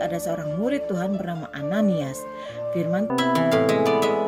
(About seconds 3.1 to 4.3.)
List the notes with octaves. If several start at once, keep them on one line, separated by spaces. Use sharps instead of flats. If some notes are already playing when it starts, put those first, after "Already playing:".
Already playing: C3 B3
E4 E5
E3
A2 F5
G#3 E5
B3 D5
G#3 E5